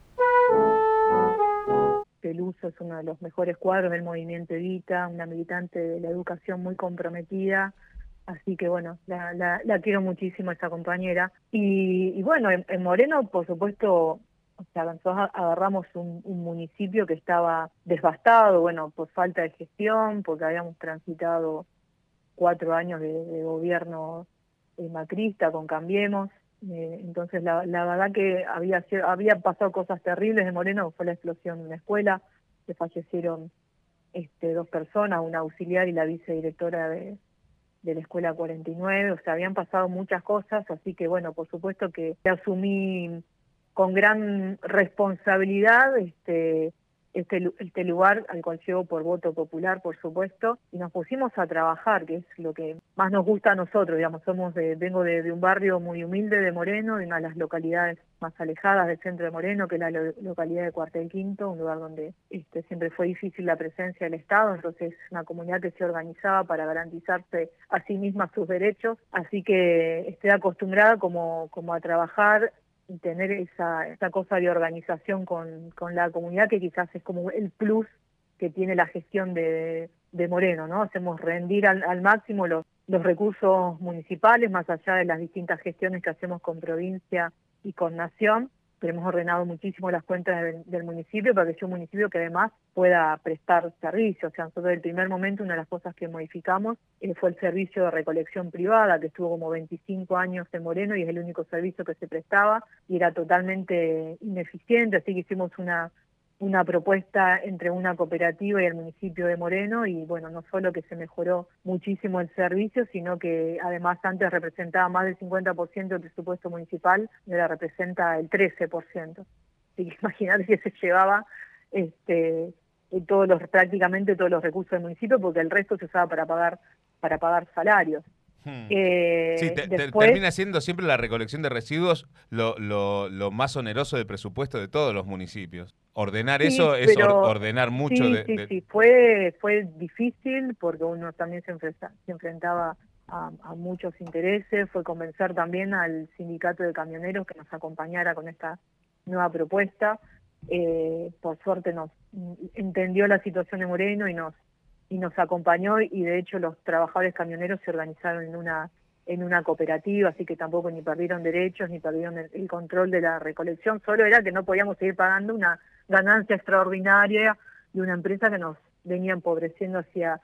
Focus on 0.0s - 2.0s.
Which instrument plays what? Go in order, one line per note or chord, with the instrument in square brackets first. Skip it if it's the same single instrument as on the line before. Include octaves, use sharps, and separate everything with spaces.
[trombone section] B4
C#2 C#3 E3 A3 A4
G#2 F#3 B3
G#4
C#2 B2 G#3 B3 G#4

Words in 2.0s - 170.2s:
Peluso, es uno de los mejores cuadros del movimiento Evita, una militante de la educación muy comprometida, Así que bueno, la, la, quiero muchísimo esa compañera. Y, bueno, en, Moreno, por supuesto, o agarramos un, municipio que estaba devastado, bueno, por falta de gestión, porque habíamos transitado cuatro años de, gobierno eh, macrista con Cambiemos. Eh, entonces, la, la, verdad que había, había pasado cosas terribles de Moreno, fue la explosión de una escuela, que fallecieron este, dos personas, una auxiliar y la vicedirectora de, de la escuela 49, o sea, habían pasado muchas cosas, así que bueno, por supuesto que asumí con gran responsabilidad este este, este lugar al cual llego por voto popular, por supuesto, y nos pusimos a trabajar, que es lo que más nos gusta a nosotros, digamos, somos de, vengo de, un barrio muy humilde de Moreno, de una de las localidades más alejadas del centro de Moreno, que es la localidad de Cuartel Quinto, un lugar donde este, siempre fue difícil la presencia del Estado, entonces una comunidad que se organizaba para garantizarse a sí misma sus derechos, así que estoy acostumbrada como, como a trabajar y tener esa, esa cosa de organización con, con la comunidad que quizás es como el plus que tiene la gestión de, de Moreno, ¿no? Hacemos rendir al, al máximo los, los recursos municipales, más allá de las distintas gestiones que hacemos con provincia y con nación, pero hemos ordenado muchísimo las cuentas del, municipio para que sea un municipio que además pueda prestar servicios. O sea, nosotros el primer momento una de las cosas que modificamos eh, fue el servicio de recolección privada, que estuvo como 25 años en Moreno y es el único servicio que se prestaba y era totalmente ineficiente, así que hicimos una una propuesta entre una cooperativa y el municipio de Moreno y bueno, no solo que se mejoró muchísimo el servicio, sino que además antes representaba más del 50% del presupuesto municipal ahora representa el 13%. Así que imagínate que se llevaba este todos los prácticamente todos los recursos del municipio porque el resto se usaba para pagar para pagar salarios. Hmm. Eh, sí, termina siendo siempre la recolección de residuos lo, lo, lo, más oneroso del presupuesto de todos los municipios. Ordenar eso es ordenar mucho. Sí, sí, sí, fue, fue difícil porque uno también se, se enfrentaba a, muchos intereses, fue convencer también al sindicato de camioneros que nos acompañara con esta nueva propuesta. Eh, por suerte nos entendió la situación de Moreno y nos y nos acompañó y de hecho los trabajadores camioneros se organizaron en una en una cooperativa, así que tampoco ni perdieron derechos ni perdieron el, control de la recolección, solo era que no podíamos seguir pagando una ganancia extraordinaria de una empresa que nos venía empobreciendo hacía